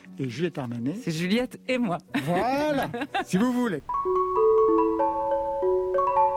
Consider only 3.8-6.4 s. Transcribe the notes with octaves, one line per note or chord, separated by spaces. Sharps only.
B5
C#6
F#4
C#6
A4 B5
C#6
E4
B5
C#5 A5
C#5
F#4
C#5 C#6
B5
A5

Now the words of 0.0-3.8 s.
et Juliette Armanet. C'est Juliette et moi. Voilà, si vous voulez.